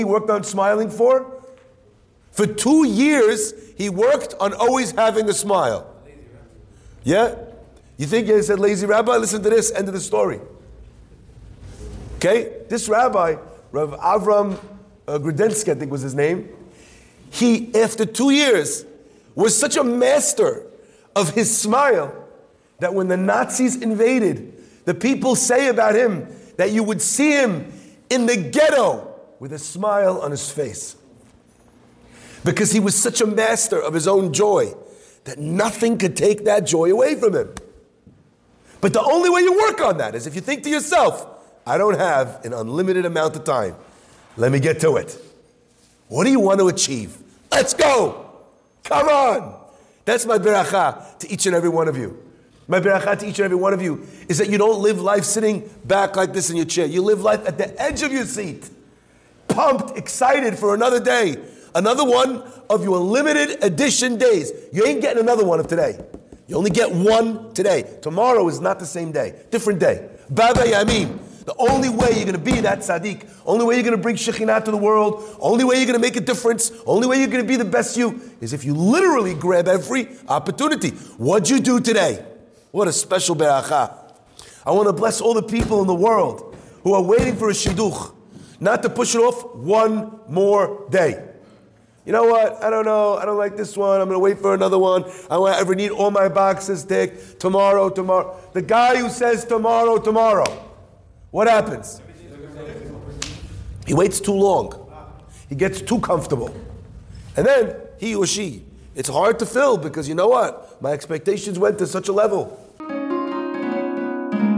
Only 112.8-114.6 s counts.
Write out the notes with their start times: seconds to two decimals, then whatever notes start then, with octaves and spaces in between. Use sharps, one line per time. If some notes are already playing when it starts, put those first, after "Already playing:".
Already playing: D#4
112.89 C#4
113.10 F4
113.27 D#4 F4
113.54 C#4
113.62 B3
113.72 C#4
113.97 B3
114.32 G#3
114.39 A#3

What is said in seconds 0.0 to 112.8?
he worked on smiling for? For two years, he worked on always having a smile. Yeah? You think he said lazy rabbi? Listen to this, end of the story. Okay? This rabbi, Rav Avram uh, Grodzinski, I think was his name, he, after two years, was such a master of his smile that when the Nazis invaded, the people say about him that you would see him in the ghetto with a smile on his face. Because he was such a master of his own joy that nothing could take that joy away from him. But the only way you work on that is if you think to yourself, I don't have an unlimited amount of time. Let me get to it. What do you want to achieve? Let's go. Come on. That's my beracha to each and every one of you. My beracha to each and every one of you is that you don't live life sitting back like this in your chair. You live life at the edge of your seat, pumped, excited for another day, another one of your limited edition days. You ain't getting another one of today. You only get one today. Tomorrow is not the same day, different day. Ba BaYamim. The only way you're going to be that tzaddik, only way you're going to bring Shekhinah to the world, only way you're going to make a difference, only way you're going to be the best you is if you literally grab every opportunity. What'd you do today? What a special beracha. I want to bless all the people in the world who are waiting for a shidduch, not to push it off one more day. You know what? I don't know. I don't like this one. I'm going to wait for another one. I want ever need all my boxes ticked. Tomorrow, tomorrow. The guy who says tomorrow, tomorrow. What happens? He waits too long. He gets too comfortable. And then he or she, it's hard to fill because you know what? My expectations went to such a level.